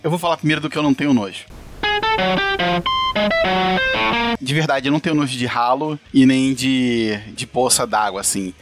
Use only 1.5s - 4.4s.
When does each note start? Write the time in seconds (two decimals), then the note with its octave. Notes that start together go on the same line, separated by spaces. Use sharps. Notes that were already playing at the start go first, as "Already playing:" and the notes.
1.84 G#4
2.03 A4
2.18 F#3
2.38 G4
2.59 F3
2.86 C6
3.16 G#3
3.31 E5
3.45 F#3
3.77 C5
3.95 A2
4.13 A#3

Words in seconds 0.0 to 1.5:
Eu vou falar primeiro do que eu não tenho nojo.